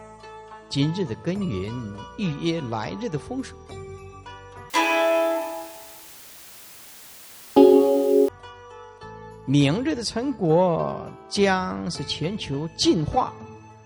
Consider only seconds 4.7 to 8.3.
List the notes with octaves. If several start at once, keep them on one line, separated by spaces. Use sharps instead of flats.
D4 E4 G#4 A4
C#4 F#4 G#4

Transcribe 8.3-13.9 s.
明日的成果，将是全球进化